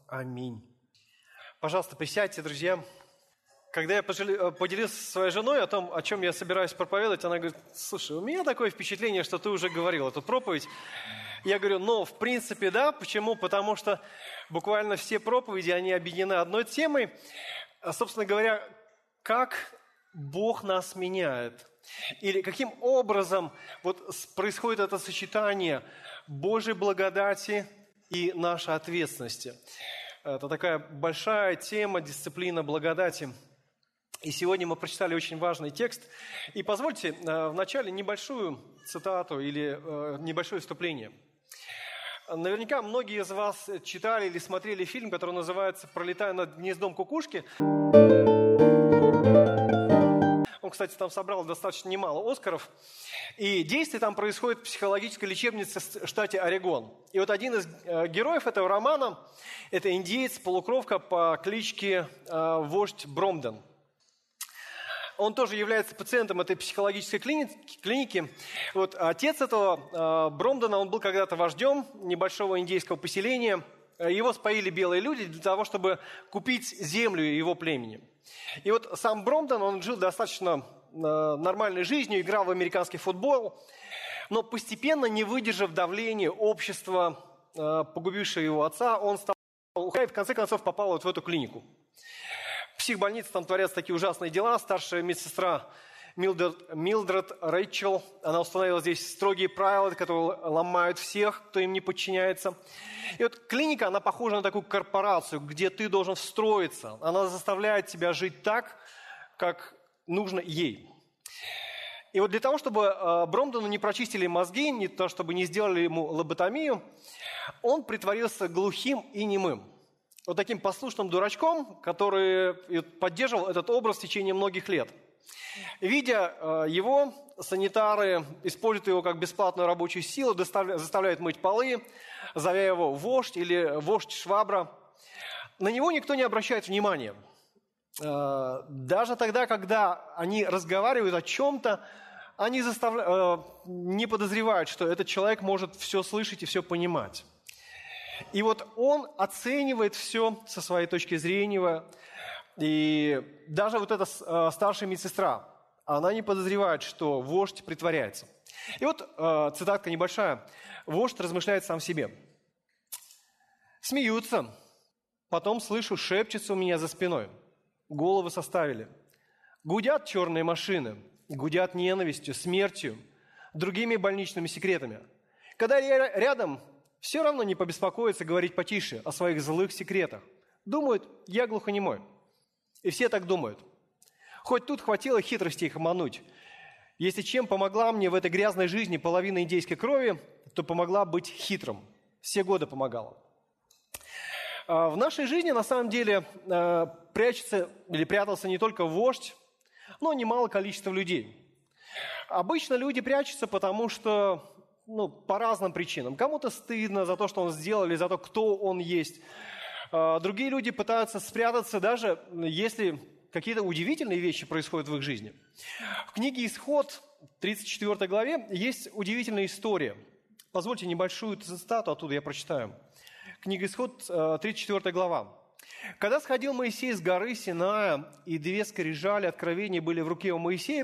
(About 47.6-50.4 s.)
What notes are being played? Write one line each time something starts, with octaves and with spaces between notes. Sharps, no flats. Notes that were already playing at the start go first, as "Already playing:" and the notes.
Already playing: D#3 G3 D4
A2 A3 D4 D5
C5
A4
D#3 A#3 D4
A#4
A4
A#4
A2 A3 C4 C5
D5
F5
G5
G5
F5
D#3 G3 D4 D#5
D5
G5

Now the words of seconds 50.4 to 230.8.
Он, кстати, там собрал достаточно немало Оскаров. И действие там происходит в психологической лечебнице в штате Орегон. И вот один из э, героев этого романа– это индеец, полукровка по кличке э, Вождь Бромден. Он тоже является пациентом этой психологической клиники. Вот отец этого э, Бромдена, он был когда-то вождем небольшого индейского поселения– его споили белые люди для того, чтобы купить землю его племени. И вот сам Бромдон, он жил достаточно э, нормальной жизнью, играл в американский футбол, но постепенно, не выдержав давления общества, э, погубившего его отца, он стал и в конце концов попал вот в эту клинику. В психбольнице там творятся такие ужасные дела. Старшая медсестра Милдред, Милдред Рэйчел, она установила здесь строгие правила, которые ломают всех, кто им не подчиняется. И вот клиника, она похожа на такую корпорацию, где ты должен встроиться. Она заставляет тебя жить так, как нужно ей. И вот для того, чтобы э, Бромдону не прочистили мозги, не то чтобы не сделали ему лоботомию, он притворился глухим и немым. Вот таким послушным дурачком, который поддерживал этот образ в течение многих лет– Видя э, его, санитары используют его как бесплатную рабочую силу, заставляют мыть полы, зовя его вождь или вождь швабра. На него никто не обращает внимания. Э, даже тогда, когда они разговаривают о чем-то, они заставля... Э, не подозревают, что этот человек может все слышать и все понимать. И вот он оценивает все со своей точки зрения, и даже вот эта э, старшая медсестра, она не подозревает, что вождь притворяется. И вот э, цитатка небольшая. Вождь размышляет сам себе. Смеются. Потом слышу, шепчется у меня за спиной. Головы составили. Гудят черные машины. Гудят ненавистью, смертью, другими больничными секретами. Когда я рядом, все равно не побеспокоится говорить потише о своих злых секретах. Думают, я глухонемой. И все так думают. Хоть тут хватило хитрости их обмануть. Если чем помогла мне в этой грязной жизни половина индейской крови, то помогла быть хитрым. Все годы помогала. А в нашей жизни на самом деле э, прячется или прятался не только вождь, но немало количество людей. Обычно люди прячутся, потому что ну, по разным причинам. Кому-то стыдно за то, что он сделал, или за то, кто он есть. А, другие люди пытаются спрятаться, даже если какие-то удивительные вещи происходят в их жизни. В книге «Исход», 34 главе, есть удивительная история. Позвольте небольшую цитату оттуда я прочитаю. Книга «Исход», 34 э, глава. «Когда сходил Моисей с горы Синая, и две скрижали откровения были в руке у Моисея